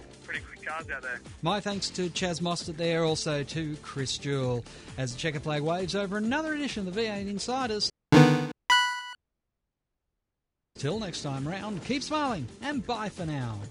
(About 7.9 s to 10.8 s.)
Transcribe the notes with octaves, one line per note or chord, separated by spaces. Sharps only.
D3 D#3 B3
B5 F#6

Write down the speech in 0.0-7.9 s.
pretty quick cars out there. My thanks to Chaz Mostert there, also to Chris Jewell. As the checker flag waves over another edition of the V8 Insiders.